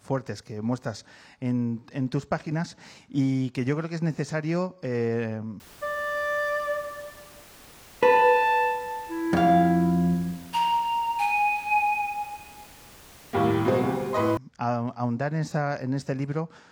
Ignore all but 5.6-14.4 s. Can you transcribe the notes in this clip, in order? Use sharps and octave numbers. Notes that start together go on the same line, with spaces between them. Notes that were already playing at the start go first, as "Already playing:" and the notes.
D5
B4 A5
E4
F2 F5
A#5
G#5
D#2 A2 G3 A#3
B2 F#3 G#3 C4
D2 G3
A2 B4 D#5 C6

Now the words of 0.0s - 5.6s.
fuertes que muestras en, en, tus páginas y que yo creo que es necesario eh,